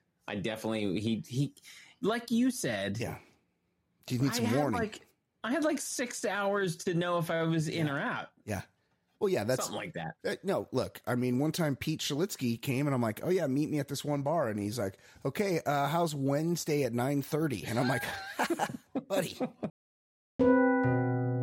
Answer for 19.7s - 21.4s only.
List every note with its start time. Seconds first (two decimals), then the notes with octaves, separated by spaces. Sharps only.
20.39 C4 B4
20.83 B2